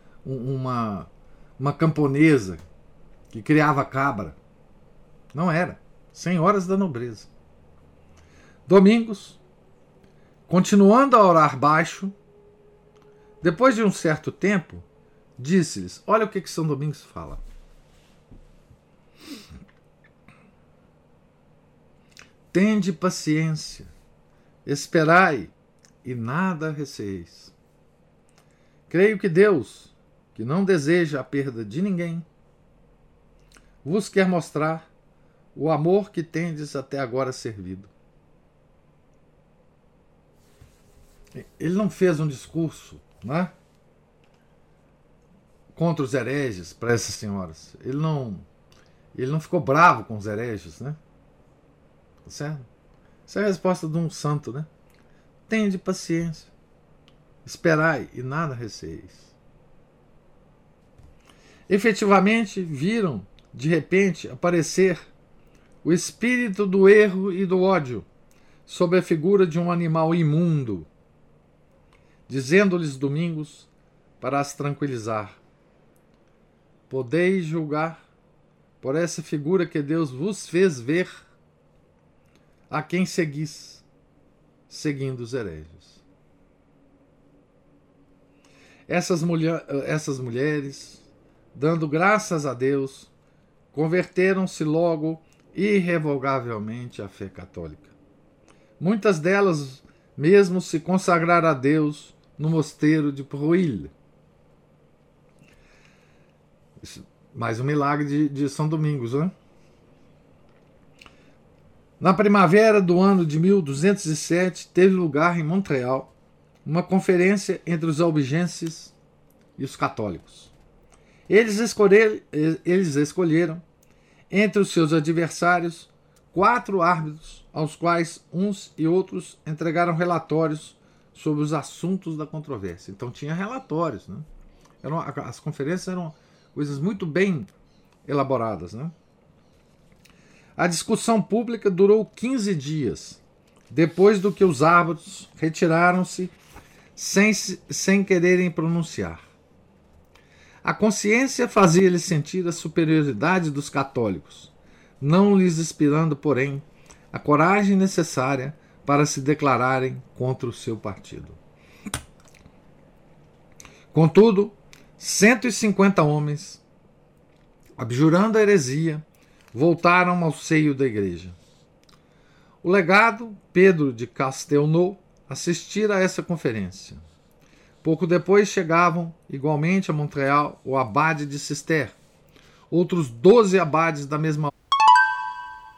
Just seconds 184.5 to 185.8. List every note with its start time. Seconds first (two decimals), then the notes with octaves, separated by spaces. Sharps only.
184.72 C#6
184.80 A5
184.88 B5
184.95 G6